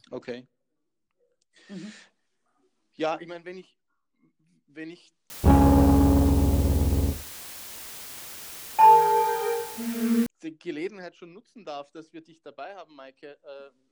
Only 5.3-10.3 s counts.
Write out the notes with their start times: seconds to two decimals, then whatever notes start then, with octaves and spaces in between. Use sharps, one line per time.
5.44 F1 C#2 C#4
8.79 G#4 A#4 G5 A5 B5
9.74 A3 A#3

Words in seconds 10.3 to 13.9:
die Gelegenheit schon nutzen darf, dass wir dich dabei haben, Maike, äh,